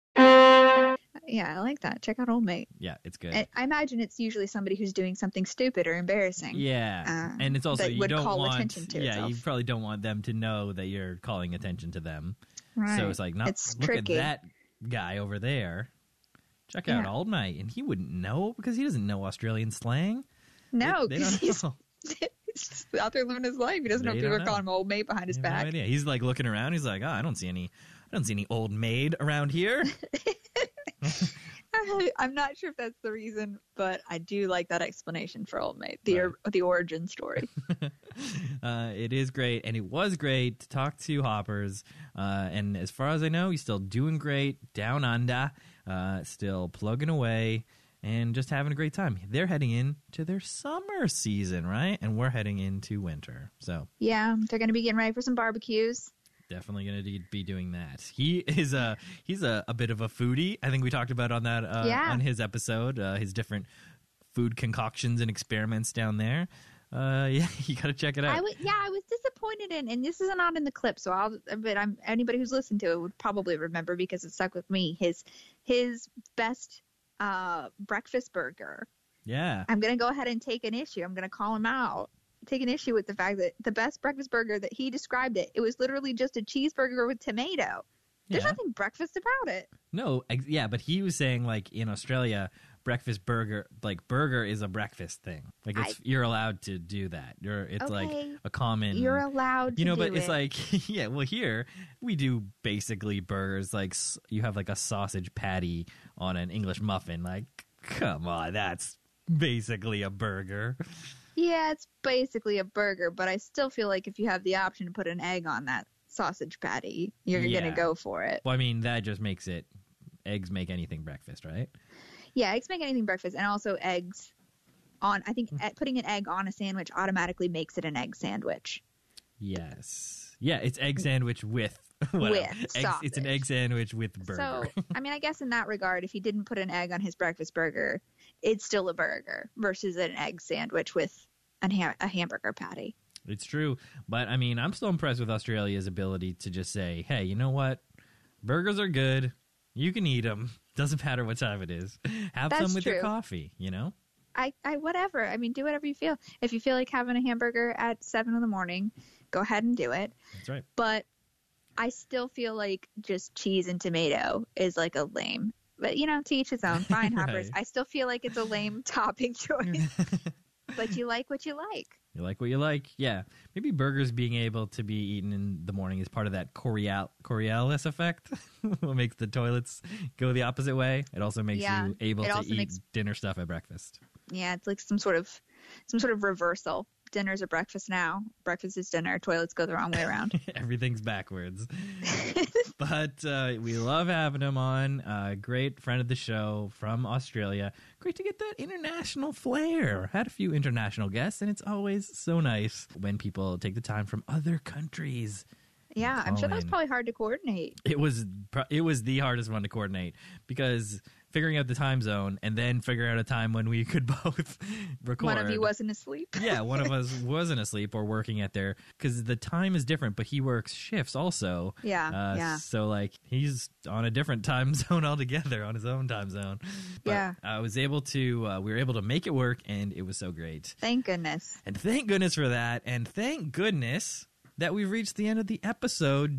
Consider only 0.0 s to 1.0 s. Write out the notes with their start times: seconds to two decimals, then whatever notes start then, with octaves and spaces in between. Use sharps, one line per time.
0.17 C4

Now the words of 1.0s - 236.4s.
yeah, I like that. Check out Old Mate. yeah, it's good. And I imagine it's usually somebody who's doing something stupid or embarrassing. yeah, uh, and it's also you would don't call want. attention to yeah, you probably don't want them to know that you're calling attention to them. Right. So it's like, not It's look tricky. at that guy over there. Check out Yeah. Old Mate, and he wouldn't know because he doesn't know Australian slang. No, because he's. he's just out there living his life. He doesn't know if people are calling him Old maid behind his back. No idea. He's like looking around. He's like, oh, I don't see any. I don't see any old maid around here. I'm not sure if that's the reason, but I do like that explanation for Old Maid, the or, the origin story. Uh, it is great, and it was great to talk to Hoppers. Uh, and as far as I know, he's still doing great down under, uh, still plugging away, and just having a great time. They're heading into their summer season, right? And we're heading into winter. So yeah, they're going to be getting ready for some barbecues. definitely going to be doing that. He is a he's a, a bit of a foodie. I think we talked about on that uh, Yeah. on his episode, uh, his different food concoctions and experiments down there. Uh, yeah, you got to check it out. I was, yeah, I was disappointed in, and this is not in the clip, so I'll, but I'm anybody who's listened to it would probably remember because it stuck with me. His his best uh, breakfast burger. yeah, I'm gonna go ahead and take an issue. I'm gonna call him out. Take an issue with the fact that the best breakfast burger that he described it, it was literally just a cheeseburger with tomato. There's Yeah. nothing breakfast about it. no, ex- yeah, but he was saying like in Australia, breakfast burger, like burger is a breakfast thing. Like it's I- you're allowed to do that. You're it's Okay. like a common. You're allowed to you know, but it's it. like yeah. Well, here we do basically burgers. Like you have like a sausage patty on an English muffin. Like come on, that's basically a burger. Yeah, it's basically a burger, but I still feel like if you have the option to put an egg on that sausage patty, you're Yeah. gonna go for it. Well, I mean that just makes it. Eggs make anything breakfast, right? Yeah, eggs make anything breakfast, and also eggs on. I think eh, putting an egg on a sandwich automatically makes it an egg sandwich. Yes. Yeah, it's egg sandwich with whatever. With Eggs- It's an egg sandwich with burger. So, I mean, I guess in that regard, if he didn't put an egg on his breakfast burger, it's still a burger versus an egg sandwich with an ha- a hamburger patty. It's true, but I mean, I'm still impressed with Australia's ability to just say, "Hey, you know what? Burgers are good. You can eat them. Doesn't matter what time it is. Have That's some with your coffee. You know." I, I, whatever. I mean, do whatever you feel. If you feel like having a hamburger at seven in the morning, go ahead and do it. That's right. But I still feel like just cheese and tomato is like a lame. But you know, to each his own. Fine, hoppers. Right. I still feel like it's a lame topping choice. but you like what you like. You like what you like. Yeah, maybe burgers being able to be eaten in the morning is part of that Corial- Coriolis effect, what makes the toilets go the opposite way. It also makes Yeah, you able it to eat makes- dinner stuff at breakfast. Yeah, it's like some sort of some sort of reversal. Dinner's a breakfast now. Breakfast is dinner. Toilets go the wrong way around. Everything's backwards. but uh, we love having him on. Uh, great friend of the show from Australia. Great to get that international flair. Had a few international guests, and it's always so nice when people take the time from other countries. Yeah, I'm sure that was probably hard to coordinate. It was it was the hardest one to coordinate because figuring out the time zone and then figuring out a time when we could both record. One of you wasn't asleep. yeah, one of us wasn't asleep or working at their because the time is different, but he works shifts also. Yeah, uh, yeah. So like he's on a different time zone altogether, on his own time zone. But Yeah. I was able to. Uh, we were able to make it work, and it was so great. Thank goodness. And thank goodness for that, and thank goodness that we've reached the end of the episode.